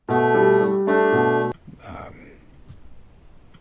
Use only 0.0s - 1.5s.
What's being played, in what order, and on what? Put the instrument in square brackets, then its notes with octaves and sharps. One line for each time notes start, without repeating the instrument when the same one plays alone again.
[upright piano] B2 [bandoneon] A3
[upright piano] G3
G3
[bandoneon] A3 [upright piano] D4
[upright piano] B2